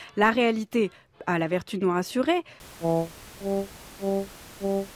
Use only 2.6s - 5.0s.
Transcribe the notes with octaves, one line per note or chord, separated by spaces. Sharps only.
E3
G3
G3
G3